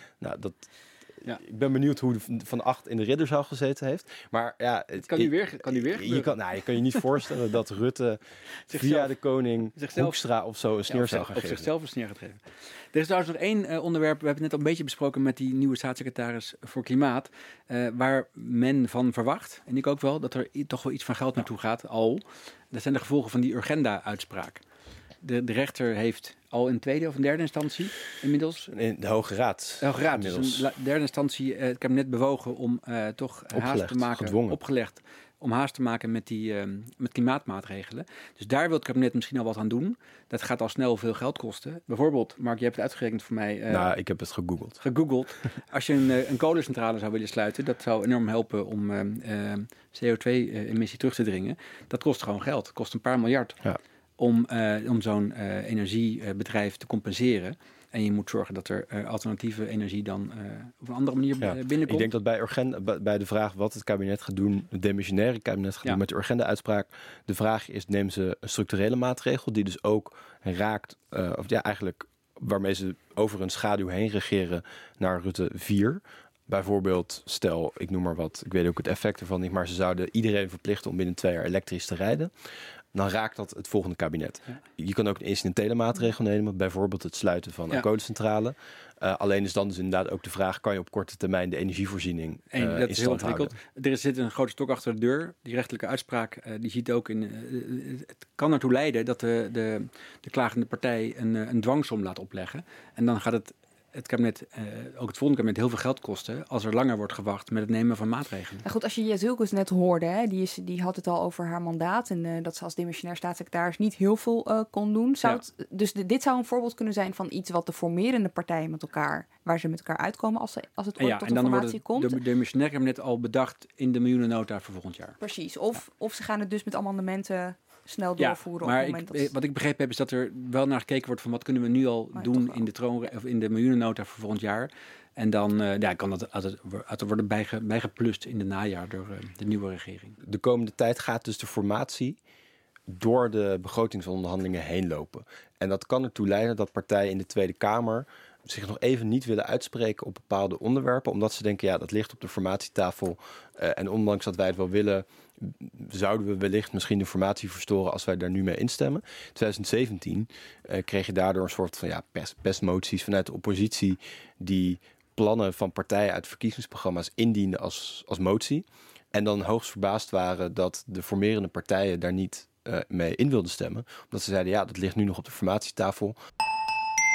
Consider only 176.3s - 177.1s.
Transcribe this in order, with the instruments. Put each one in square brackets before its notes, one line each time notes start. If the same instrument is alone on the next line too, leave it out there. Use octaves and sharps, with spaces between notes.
[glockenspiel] A5
A5
C7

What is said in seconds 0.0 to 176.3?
Nou, dat, ja. Ik ben benieuwd hoe Van Acht in de ridderzaal gezeten heeft. Maar ja, het kan nu weer, kan weer je, kan, nou, je kan je niet voorstellen dat Rutte via de koning zichzelf, Hoekstra of zo een sneer zou gaan op geven. zichzelf een sneer gaat geven. Er is trouwens nog één uh, onderwerp, we hebben het net al een beetje besproken met die nieuwe staatssecretaris voor Klimaat, uh, waar men van verwacht, en ik ook wel, dat er toch wel iets van geld naartoe gaat, al. Dat zijn de gevolgen van die Urgenda-uitspraak. De, de rechter heeft al in tweede of in derde instantie inmiddels. In de Hoge Raad. De Hoge Raad. Dus inmiddels. Dus in derde instantie uh, het kabinet bewogen om uh, toch opgelegd, haast te maken. Gedwongen. Opgelegd. Om haast te maken met, die, uh, met klimaatmaatregelen. Dus daar wil het kabinet misschien al wat aan doen. Dat gaat al snel veel geld kosten. Bijvoorbeeld, Mark, je hebt het uitgerekend voor mij. nou, ik heb het gegoogeld. Gegoogeld. Als je een, een kolencentrale zou willen sluiten, dat zou enorm helpen om CO2-emissie terug te dringen. Dat kost gewoon geld. Dat kost een paar miljard. Ja om, uh, om zo'n uh, energiebedrijf te compenseren. En je moet zorgen dat er uh, alternatieve energie dan op een andere manier ja. binnenkomt. Ik denk dat bij, bij de vraag wat het kabinet gaat doen, het demissionaire kabinet gaat ja. doen met de Urgenda-uitspraak, de vraag is: nemen ze een structurele maatregel die dus ook raakt, of ja, eigenlijk waarmee ze over een schaduw heen regeren naar Rutte 4. Bijvoorbeeld, stel, ik noem maar wat, ik weet ook het effect ervan niet, maar ze zouden iedereen verplichten om binnen twee jaar elektrisch te rijden dan raakt dat het volgende kabinet. Je kan ook een incidentele maatregel nemen, bijvoorbeeld het sluiten van een kolencentrale. Uh, alleen is dan dus inderdaad ook de vraag: kan je op korte termijn de energievoorziening uh, en dat is heel ingewikkeld. Er zit een grote stok achter de deur. Die rechterlijke uitspraak uh, die ziet ook in. het kan ertoe leiden dat de, de, de klagende partij een, een dwangsom laat opleggen. En dan gaat het het kabinet, uh, ook het volgende kabinet, heel veel geld kosten als er langer wordt gewacht met het nemen van maatregelen. Nou goed, als je Jazilkus net hoorde, hè, die, is, die had het al over haar mandaat en uh, dat ze als demissionair staatssecretaris niet heel veel uh, kon doen. Zou ja. het, dus de, dit zou een voorbeeld kunnen zijn van iets wat de formerende partijen met elkaar, waar ze met elkaar uitkomen als, ze, als het ooit ja, tot en formatie komt. De demissionair kabinet al bedacht in de miljoenennota voor volgend jaar. Precies, of, ja. of ze gaan het dus met amendementen snel doorvoeren. Ja, maar op het moment ik, dat... wat ik begrepen heb is dat er wel naar gekeken wordt van wat kunnen we nu al maar doen in de, troon, of in de miljoenennota voor volgend jaar. En dan uh, ja, kan dat altijd, altijd worden bijge, bijgeplust in de najaar door uh, de nieuwe regering. De komende tijd gaat dus de formatie door de begrotingsonderhandelingen heen lopen. En dat kan ertoe leiden dat partijen in de Tweede Kamer zich nog even niet willen uitspreken op bepaalde onderwerpen, omdat ze denken, ja, dat ligt op de formatietafel. Uh, en ondanks dat wij het wel willen, zouden we wellicht misschien de formatie verstoren als wij daar nu mee instemmen. 2017 uh, kreeg je daardoor een soort van ja, pest, pestmoties vanuit de oppositie die plannen van partijen uit verkiezingsprogramma's indienden als, als motie. En dan hoogst verbaasd waren dat de formerende partijen daar niet uh, mee in wilden stemmen. Omdat ze zeiden, ja, dat ligt nu nog op de formatietafel.